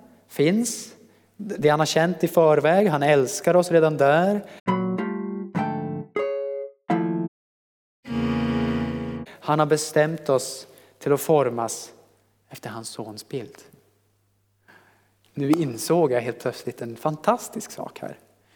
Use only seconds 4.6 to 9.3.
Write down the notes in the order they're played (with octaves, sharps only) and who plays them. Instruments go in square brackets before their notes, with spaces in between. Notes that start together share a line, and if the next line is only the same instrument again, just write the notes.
[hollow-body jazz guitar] A#2 F#3 B5
G3 A3 F4 G4
F2 G#2 D3 A3 A4 G5
G#4 C#5
D#2 F3 A3 E4 F5
[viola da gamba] E2 C#3 A#3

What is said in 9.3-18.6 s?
Han har bestämt oss till att formas efter hans sons bild. Nu insåg jag helt plötsligt en fantastisk sak här.